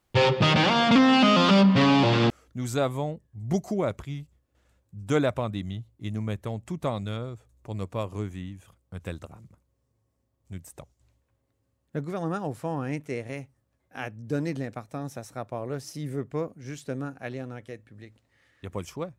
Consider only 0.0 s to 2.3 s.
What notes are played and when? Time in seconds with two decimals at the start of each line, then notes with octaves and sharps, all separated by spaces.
0.15 C3
0.42 D#3
0.56 D#3
0.69 A#3
0.91 A#3
0.95 C4
1.23 G#3
1.36 F3
1.48 G3
1.76 C#3
2.03 A#2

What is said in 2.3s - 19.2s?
Nous avons beaucoup appris de la pandémie et nous mettons tout en œuvre pour ne pas revivre un tel drame. Nous dit-on. Le gouvernement, au fond, a intérêt à donner de l'importance à ce rapport-là s'il ne veut pas, justement, aller en enquête publique. Il n'y a pas le choix.